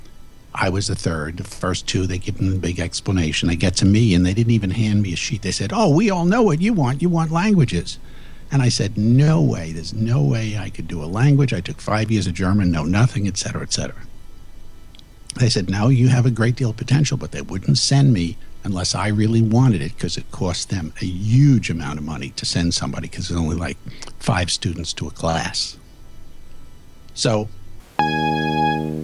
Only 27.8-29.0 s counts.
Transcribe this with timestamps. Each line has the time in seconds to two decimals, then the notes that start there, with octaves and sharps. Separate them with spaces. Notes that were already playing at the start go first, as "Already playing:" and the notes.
27.99 D#2 G#5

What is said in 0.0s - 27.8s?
I was the third. The first two, they give them a big explanation. They get to me and they didn't even hand me a sheet. They said, Oh, we all know what you want. You want languages. And I said, No way. There's no way I could do a language. I took five years of German, know nothing, et cetera, et cetera. They said, No, you have a great deal of potential, but they wouldn't send me unless I really wanted it because it cost them a huge amount of money to send somebody because there's only like five students to a class. So